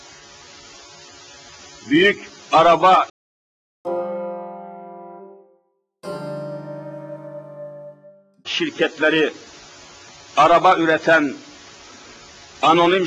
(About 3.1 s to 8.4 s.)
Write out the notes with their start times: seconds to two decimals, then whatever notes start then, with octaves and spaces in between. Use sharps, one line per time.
3.85 F3 G3
6.03 D3 F3 G3 D#4 C5 D5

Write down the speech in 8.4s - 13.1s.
şirketleri, araba üreten anonim